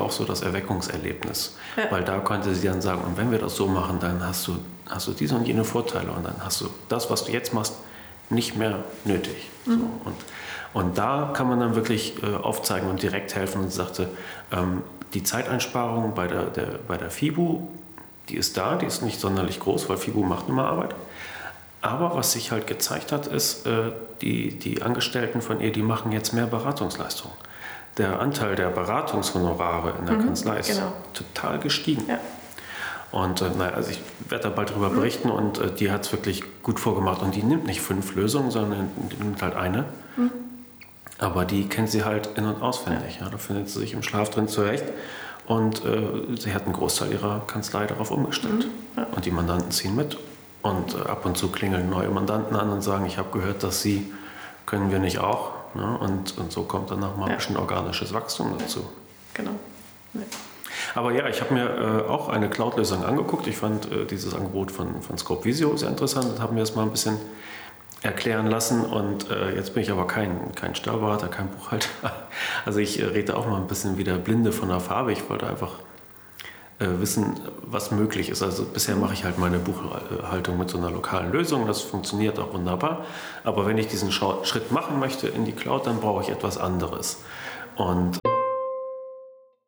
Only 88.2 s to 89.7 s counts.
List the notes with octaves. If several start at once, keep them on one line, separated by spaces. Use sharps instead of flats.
C5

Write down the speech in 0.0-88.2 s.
auch so das Erweckungserlebnis. Ja. Weil da konnte sie dann sagen, und wenn wir das so machen, dann hast du, hast du diese und jene Vorteile und dann hast du das, was du jetzt machst, nicht mehr nötig. Mhm. So, und, und da kann man dann wirklich äh, aufzeigen und direkt helfen. Und sie sagte, ähm, die Zeiteinsparung bei der, der, bei der FIBU, die ist da, die ist nicht sonderlich groß, weil FIBU macht immer Arbeit. Aber was sich halt gezeigt hat, ist, äh, die, die Angestellten von ihr, die machen jetzt mehr Beratungsleistungen. Der Anteil der Beratungshonorare in der mhm, Kanzlei ist genau. total gestiegen. Ja. Und äh, naja, also ich werde da bald darüber mhm. berichten und äh, die hat es wirklich gut vorgemacht. Und die nimmt nicht fünf Lösungen, sondern die nimmt halt eine. Mhm. Aber die kennt sie halt in- und auswendig. Ja. ja. Da findet sie sich im Schlaf drin zurecht. Und äh, sie hat einen Großteil ihrer Kanzlei darauf umgestellt. Mhm. Ja. Und die Mandanten ziehen mit. Und äh, ab und zu klingeln neue Mandanten an und sagen, ich habe gehört, dass Sie, können wir nicht auch. Ne? Und, und so kommt dann nochmal ja. ein bisschen organisches Wachstum dazu. Genau. Ja. Aber ja, ich habe mir äh, auch eine Cloud-Lösung angeguckt. Ich fand äh, dieses Angebot von, von Scope Visio sehr interessant und habe mir das mal ein bisschen erklären lassen. Und äh, jetzt bin ich aber kein, kein Steuerberater, kein Buchhalter. Also ich äh, rede auch mal ein bisschen wie der Blinde von der Farbe. Ich wollte einfach wissen, was möglich ist. Also bisher mache ich halt meine Buchhaltung mit so einer lokalen Lösung, das funktioniert auch wunderbar. Aber wenn ich diesen Schritt machen möchte in die Cloud, dann brauche ich etwas anderes. Und